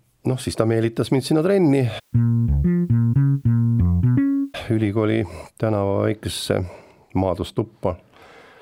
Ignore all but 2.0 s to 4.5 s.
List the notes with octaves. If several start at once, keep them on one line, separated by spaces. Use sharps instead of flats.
A#2
C#2
F3
A#2
C#3
A#2
F2
B2
C#4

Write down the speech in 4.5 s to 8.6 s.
ülikooli tänava väikesesse maadlustuppa.